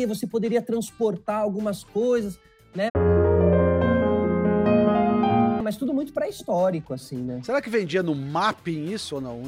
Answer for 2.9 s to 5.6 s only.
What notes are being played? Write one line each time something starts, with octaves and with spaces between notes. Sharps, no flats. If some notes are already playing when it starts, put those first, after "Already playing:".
F2 G#4
F3
A#4
F3 D5
C5
C4
A#2 C5
G#3
F3
G#3
A#2 D#5
G#3
F5
A#2
G5
A#2